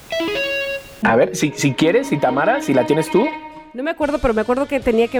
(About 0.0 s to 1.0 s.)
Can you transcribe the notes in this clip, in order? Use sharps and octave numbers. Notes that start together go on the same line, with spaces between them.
E5
E4
G#4
C#5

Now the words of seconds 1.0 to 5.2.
A ver, si, si quieres, si Tamara, si la tienes tú. No me acuerdo, pero me acuerdo que tenía que